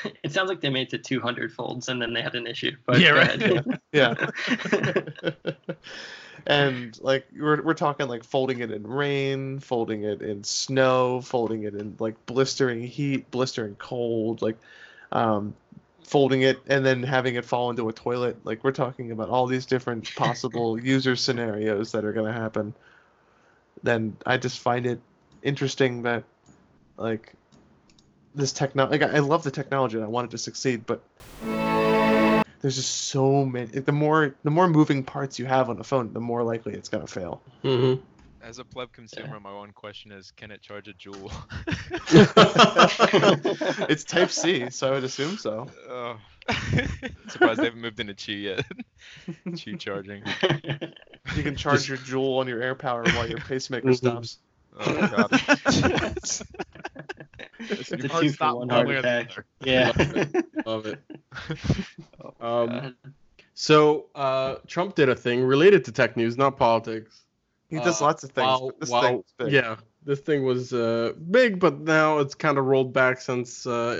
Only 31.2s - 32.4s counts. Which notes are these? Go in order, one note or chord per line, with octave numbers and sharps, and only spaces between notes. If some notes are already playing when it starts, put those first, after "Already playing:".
E3 A3 C#4 E4 A4